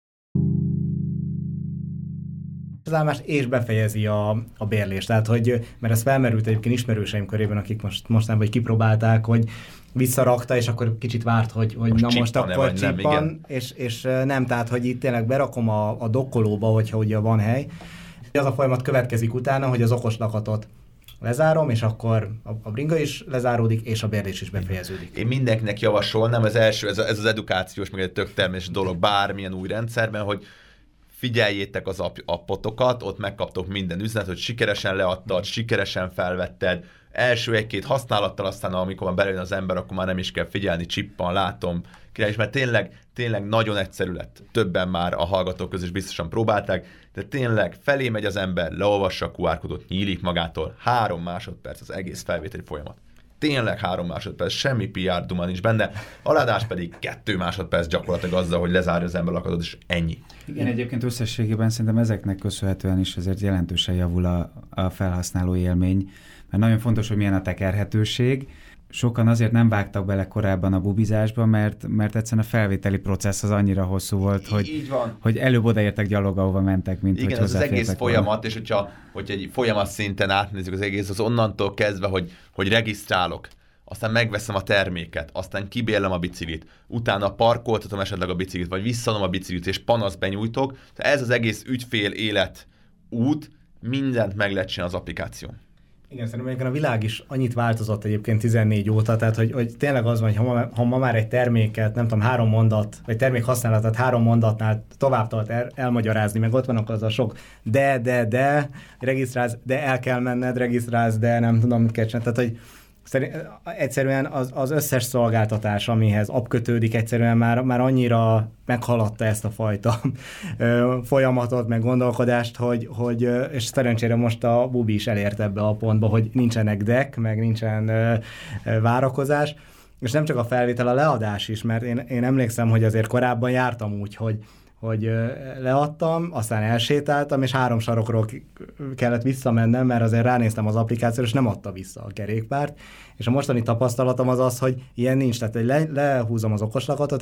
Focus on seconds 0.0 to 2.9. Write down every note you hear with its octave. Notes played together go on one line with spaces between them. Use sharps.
F#2 C#3 E3 G3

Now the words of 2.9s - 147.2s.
az állást, és befejezi a, a bérlést. Tehát, hogy, mert ez felmerült egyébként ismerőseim körében, akik most mostanában hogy kipróbálták, hogy visszarakta, és akkor kicsit várt, hogy, hogy Most na most akkor nem, csippan, igen. és, és nem, tehát hogy itt tényleg berakom a, a dokkolóba, hogyha ugye van hely. Az a folyamat következik utána, hogy az okos lakatot lezárom, és akkor a, a bringa is lezáródik, és a bérlés is befejeződik. Én mindenkinek javasolnám, az első, ez, a, ez az edukációs, meg egy tök természetes dolog bármilyen új rendszerben, hogy figyeljétek az app, appotokat, ott megkaptok minden üzenet, hogy sikeresen leadtad, sikeresen felvetted, első egy-két használattal, aztán amikor már belejön az ember, akkor már nem is kell figyelni, csippan, látom, király, mert tényleg, tényleg nagyon egyszerű lett. Többen már a hallgatók közül is biztosan próbálták, de tényleg felé megy az ember, leolvassa a QR kódot, nyílik magától, három másodperc az egész felvételi folyamat. Tényleg három másodperc, semmi PR duma nincs benne, aladás pedig kettő másodperc gyakorlatilag azzal, hogy lezárja az ember lakatot, és ennyi. Igen, egyébként összességében szerintem ezeknek köszönhetően is azért jelentősen javul a, a felhasználó élmény, mert nagyon fontos, hogy milyen a tekerhetőség. Sokan azért nem vágtak bele korábban a bubizásba, mert, mert egyszerűen a felvételi processz az annyira hosszú volt, hogy, Így van. hogy előbb odaértek gyalog, ahova mentek, mint Igen, hogy ez az egész volna. folyamat, és hogyha, hogyha egy folyamat szinten átnézzük az egész, az onnantól kezdve, hogy, hogy regisztrálok, aztán megveszem a terméket, aztán kibérlem a biciklit, utána parkoltatom esetleg a biciklit, vagy visszanom a biciklit, és panaszt benyújtok. Tehát ez az egész ügyfél élet út, mindent meg lehet csinálni az applikáción. Igen, szerintem a világ is annyit változott egyébként 14 óta, tehát hogy, hogy tényleg az van, hogy ha ma, ha ma már egy terméket, nem tudom, három mondat, vagy termék használatát három mondatnál tovább tart el, elmagyarázni, meg ott vannak az a sok de, de, de, regisztrálsz, de el kell menned, regisztrálsz, de nem tudom, mit kell csinálni. Tehát, hogy szerint, egyszerűen az, az összes szolgáltatás, amihez app kötődik, egyszerűen már, már annyira meghaladta ezt a fajta folyamatot, meg gondolkodást, hogy, hogy és szerencsére most a Bubi is elért ebbe a pontba, hogy nincsenek deck, meg nincsen várakozás, és nem csak a felvétel, a leadás is, mert én, én emlékszem, hogy azért korábban jártam úgy, hogy hogy leadtam, aztán elsétáltam, és három sarokról kellett visszamennem, mert azért ránéztem az applikációra, és nem adta vissza a kerékpárt. És a mostani tapasztalatom az az, hogy ilyen nincs, tehát hogy le, lehúzom az okoslakatot,